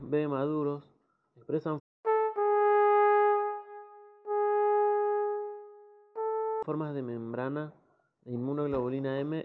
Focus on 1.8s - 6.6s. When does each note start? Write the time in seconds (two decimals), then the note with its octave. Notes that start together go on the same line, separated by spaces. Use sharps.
2.06 A4
2.38 G#4
4.28 G#4
6.18 A4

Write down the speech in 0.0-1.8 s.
B maduros expresan